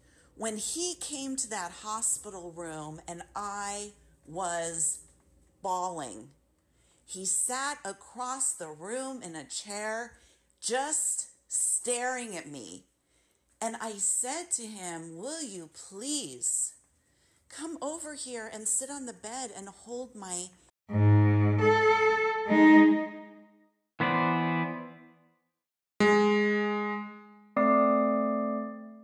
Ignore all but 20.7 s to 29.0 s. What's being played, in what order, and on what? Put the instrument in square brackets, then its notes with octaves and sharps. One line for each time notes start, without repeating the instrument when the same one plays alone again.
[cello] G#2
A4
G#3 D#4
[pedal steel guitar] E3 B3 C5 D5
[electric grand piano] G#3
[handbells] A3 C4 D5 D6 D#6 C7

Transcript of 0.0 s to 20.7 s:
When he came to that hospital room and I was bawling, he sat across the room in a chair, just staring at me and I said to him, Will you please come over here and sit on the bed and hold my,